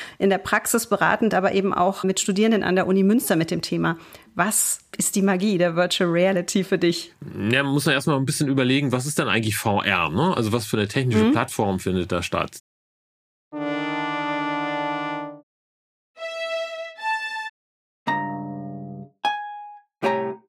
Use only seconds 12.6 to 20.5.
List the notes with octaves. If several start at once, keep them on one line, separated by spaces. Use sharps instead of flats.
D3 D#3 D4
E5
A5
C#2 G2 A#5
G#5
C2 A2 G4 C#5 G#5 A#5